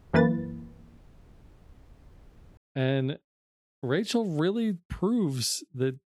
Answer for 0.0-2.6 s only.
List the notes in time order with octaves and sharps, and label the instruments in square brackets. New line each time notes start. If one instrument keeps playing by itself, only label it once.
[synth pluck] F#2 E3 A#3 B4 A6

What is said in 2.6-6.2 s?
And Rachel really proves that